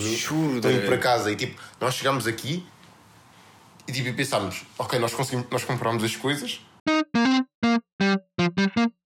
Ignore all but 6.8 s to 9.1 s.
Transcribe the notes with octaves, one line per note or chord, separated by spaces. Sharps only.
D#4
A#3
C4
A#3
G3
F3
G3
A#3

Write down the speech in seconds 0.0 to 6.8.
mês. Estão ir é. para casa e, tipo, nós chegamos aqui e, tipo, pensámos, ok, nós, conseguimos, nós compramos as coisas